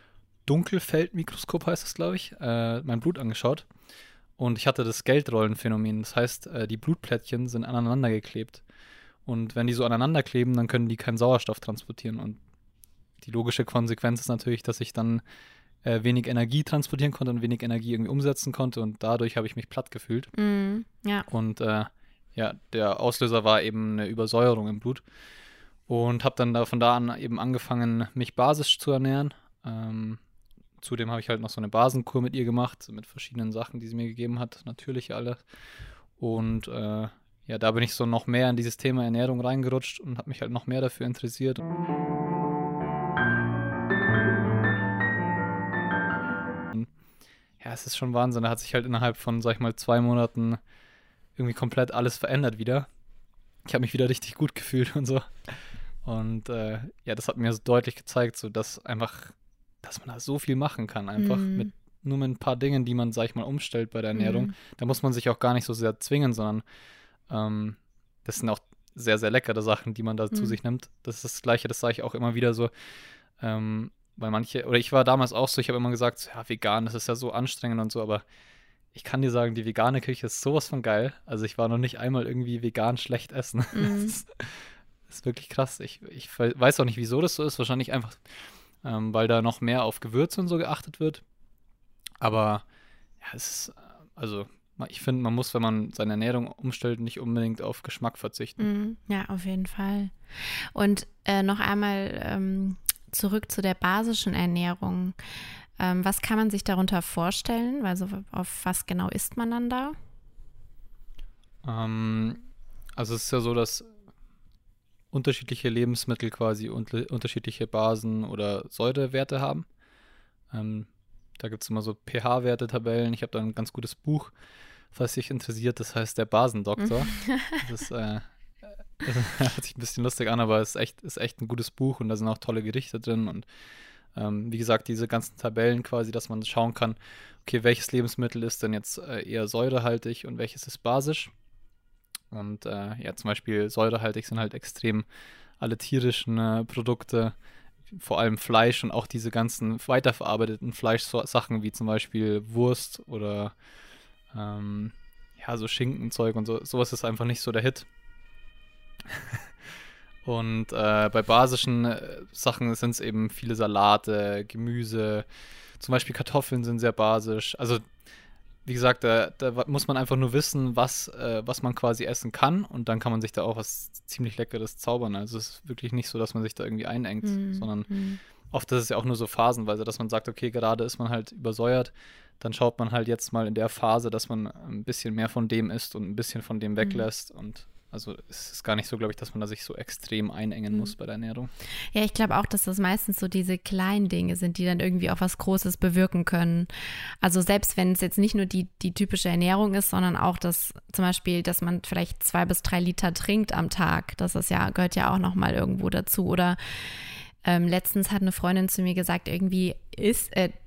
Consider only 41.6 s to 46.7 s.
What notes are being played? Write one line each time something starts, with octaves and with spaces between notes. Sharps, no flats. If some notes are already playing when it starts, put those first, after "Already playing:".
Already playing: E3
F3
D3
D2
F3
D3
D2
D2
F3
A#1 G6
A#1
C#4
A#1
G3 A6
A6
A2
G6
G3
A2
G2 A6
G2
G2 A#6
F3
G2
G2
F3 A6
G2 G6
E2 F6
E2
E2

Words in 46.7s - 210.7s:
Und ja, es ist schon Wahnsinn. Da hat sich halt innerhalb von, sag ich mal, zwei Monaten irgendwie komplett alles verändert wieder. Ich habe mich wieder richtig gut gefühlt und so. Und äh, ja, das hat mir so deutlich gezeigt, so dass einfach, dass man da so viel machen kann, einfach Mhm. mit nur mit ein paar Dingen, die man, sag ich mal, umstellt bei der Ernährung. Mhm. Da muss man sich auch gar nicht so sehr zwingen, sondern ähm, das sind auch sehr, sehr leckere Sachen, die man da zu Mhm. sich nimmt. Das ist das Gleiche, das sage ich auch immer wieder so. Ähm, weil manche, oder ich war damals auch so, ich habe immer gesagt, ja, vegan, das ist ja so anstrengend und so, aber ich kann dir sagen, die vegane Küche ist sowas von geil. Also ich war noch nicht einmal irgendwie vegan schlecht essen. Mhm. Das, ist, das ist wirklich krass. Ich, ich weiß auch nicht, wieso das so ist. Wahrscheinlich einfach, ähm, weil da noch mehr auf Gewürze und so geachtet wird. Aber ja, es ist, äh, also ich finde, man muss, wenn man seine Ernährung umstellt, nicht unbedingt auf Geschmack verzichten. Mhm. Ja, auf jeden Fall. Und äh, noch einmal ähm, zurück zu der basischen Ernährung. Ähm, was kann man sich darunter vorstellen? Also auf was genau isst man dann da? Ähm, also es ist ja so, dass unterschiedliche Lebensmittel quasi unter, unterschiedliche Basen oder Säurewerte haben. Ähm, da gibt es immer so pH-Werte, Tabellen. Ich habe da ein ganz gutes Buch, falls dich interessiert. Das heißt der Basendoktor. das ist, äh, das hört sich ein bisschen lustig an, aber es ist echt, ist echt ein gutes Buch und da sind auch tolle Gerichte drin und ähm, wie gesagt, diese ganzen Tabellen quasi, dass man schauen kann, okay, welches Lebensmittel ist denn jetzt äh, eher säurehaltig und welches ist basisch. Und äh, ja, zum Beispiel säurehaltig sind halt extrem alle tierischen äh, Produkte, vor allem Fleisch und auch diese ganzen weiterverarbeiteten Fleischsachen wie zum Beispiel Wurst oder ähm, ja, so Schinkenzeug und so. Sowas ist einfach nicht so der Hit. und äh, bei basischen äh, Sachen sind es eben viele Salate, Gemüse, zum Beispiel Kartoffeln sind sehr basisch. Also wie gesagt, da, da muss man einfach nur wissen, was, äh, was man quasi essen kann und dann kann man sich da auch was ziemlich Leckeres zaubern. Also es ist wirklich nicht so, dass man sich da irgendwie einengt, Mhm. sondern Mhm. oft ist es ja auch nur so phasenweise, dass man sagt, okay, gerade ist man halt übersäuert, dann schaut man halt jetzt mal in der Phase, dass man ein bisschen mehr von dem isst und ein bisschen von dem weglässt und also es ist gar nicht so, glaube ich, dass man da sich so extrem einengen Mhm. muss bei der Ernährung. Ja, ich glaube auch, dass das meistens so diese kleinen Dinge sind, die dann irgendwie auch was Großes bewirken können. Also selbst wenn es jetzt nicht nur die, die typische Ernährung ist, sondern auch das zum Beispiel, dass man vielleicht zwei bis drei Liter trinkt am Tag. Das ist ja, gehört ja auch nochmal irgendwo dazu. Oder ähm, letztens hat eine Freundin zu mir gesagt, irgendwie ist, äh,